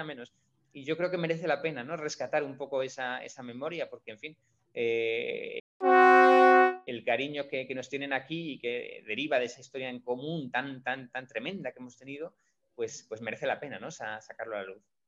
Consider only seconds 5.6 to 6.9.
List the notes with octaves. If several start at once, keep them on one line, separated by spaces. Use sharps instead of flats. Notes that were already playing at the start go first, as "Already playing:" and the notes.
C4 F#4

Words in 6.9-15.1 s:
el cariño que, nos tienen aquí y que deriva de esa historia en común tan, tan, tan tremenda que hemos tenido, pues, pues merece la pena, ¿no? sacarlo a la luz.